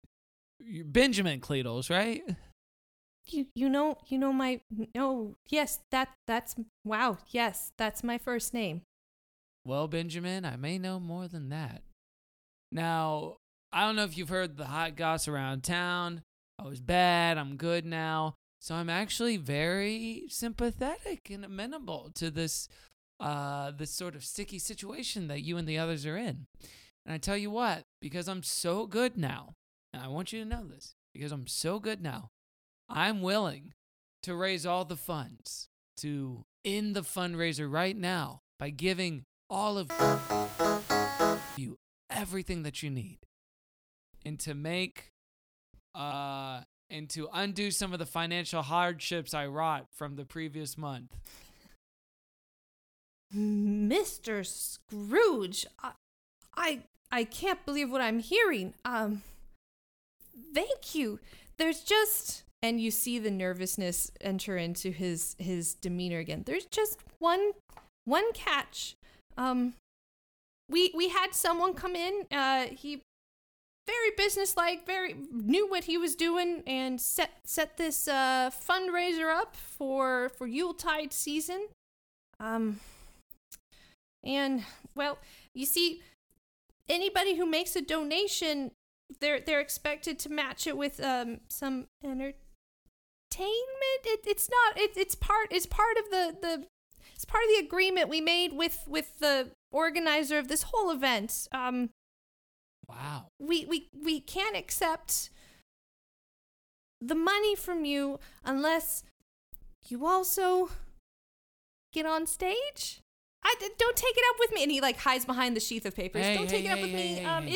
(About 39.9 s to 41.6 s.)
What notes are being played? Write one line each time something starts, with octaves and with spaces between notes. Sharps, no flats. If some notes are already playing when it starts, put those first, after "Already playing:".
Already playing: E4
C#3 E3 G#3
G#2
E3 G#3
G#2 C#4
E3 G#3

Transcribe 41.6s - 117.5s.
you everything that you need and to make uh and to undo some of the financial hardships I wrought from the previous month. Mr scrooge I, I i can't believe what i'm hearing. Um thank you. There's just and you see the nervousness enter into his his demeanor again. There's just one one catch. Um we we had someone come in uh he very businesslike very knew what he was doing and set set this uh fundraiser up for for yuletide season. Um and well you see anybody who makes a donation they're they're expected to match it with um some entertainment it, it's not it, it's part it's part of the the it's part of the agreement we made with with the organizer of this whole event um Wow. we we we can't accept the money from you unless you also get on stage. I don't take it up with me. And he like hides behind the sheath of papers. Hey, don't hey, take it up hey, with hey, me. hey, um, hey.